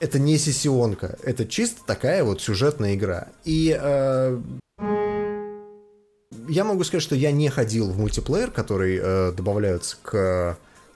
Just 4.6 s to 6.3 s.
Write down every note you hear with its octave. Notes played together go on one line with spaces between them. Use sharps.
G#3